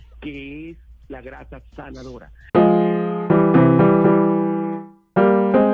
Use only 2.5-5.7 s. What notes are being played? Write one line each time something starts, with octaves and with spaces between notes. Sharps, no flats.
F3 G#3
E3 G3
C3 E3
E3 G3
E3 G3
G3 A#3
G#3 C4